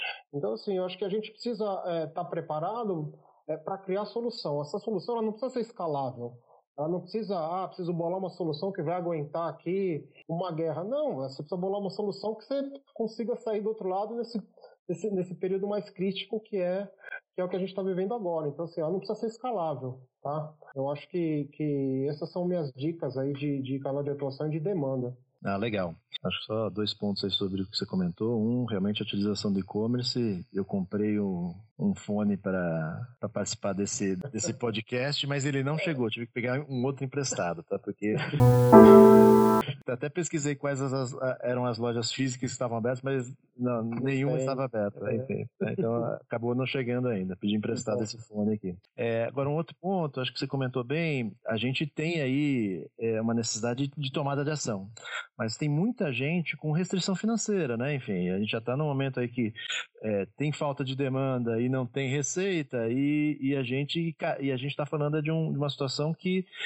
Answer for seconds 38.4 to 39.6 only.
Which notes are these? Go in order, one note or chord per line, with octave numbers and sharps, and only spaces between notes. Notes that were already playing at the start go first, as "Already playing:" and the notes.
Already playing: B2 B3
A3 E4 G4